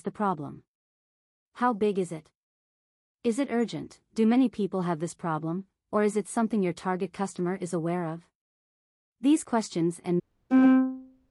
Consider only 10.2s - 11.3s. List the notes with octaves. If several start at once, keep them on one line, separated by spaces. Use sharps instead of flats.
C4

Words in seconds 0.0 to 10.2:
the problem. How big is it? Is it urgent? Do many people have this problem, or is it something your target customer is aware of? These questions and